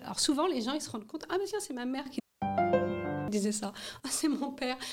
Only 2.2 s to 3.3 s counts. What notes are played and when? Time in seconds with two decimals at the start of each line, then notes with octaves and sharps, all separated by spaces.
2.42 G2 G5
2.58 F3 F5
2.73 G2 C5
2.89 G2
3.04 D3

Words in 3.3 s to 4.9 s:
disait ça, ah, c'est mon père,